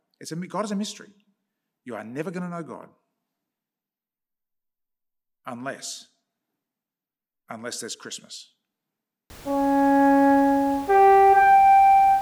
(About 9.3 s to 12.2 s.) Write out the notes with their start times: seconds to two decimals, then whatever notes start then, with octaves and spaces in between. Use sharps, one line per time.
9.48 C#4
10.89 G4
11.36 G5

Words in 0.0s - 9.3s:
It's a, God is a mystery. You are never going to know God unless, unless there's Christmas.